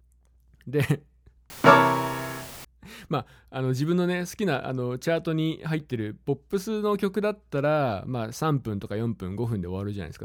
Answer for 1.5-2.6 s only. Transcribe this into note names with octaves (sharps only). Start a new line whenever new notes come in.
C3 E3 A#4 C#5 A5 D6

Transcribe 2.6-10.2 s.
まあ、あの、自分のね、好きな、あの、チャートに入ってるポップスの曲だったら、まあ、3分とか4分、5分で終わるじゃないですか。